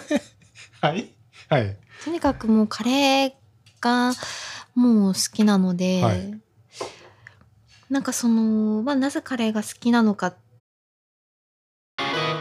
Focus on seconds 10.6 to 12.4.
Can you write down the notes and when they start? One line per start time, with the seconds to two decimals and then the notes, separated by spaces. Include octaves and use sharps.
11.99 C#4 F4 G4 G#4
12.13 D#3 E3 E4 B4 D#5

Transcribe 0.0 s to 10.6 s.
はい？はい。とにかくもうカレーがもう好きなので、はい。なんかその、まあ、なぜカレーが好きなのかっ